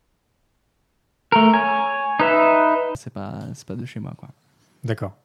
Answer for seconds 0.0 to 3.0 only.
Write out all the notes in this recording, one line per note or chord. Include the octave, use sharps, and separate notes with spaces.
A3 A#4
C#5 G#5
D#4 B4 E5